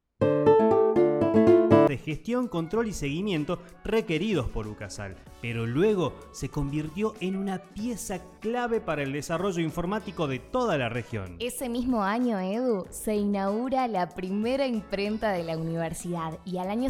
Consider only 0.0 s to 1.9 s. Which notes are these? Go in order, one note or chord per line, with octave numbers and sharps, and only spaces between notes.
D3 C5
A4
A3 E4
G4
D3 F4
E4
A3 E4
F4
D3 E4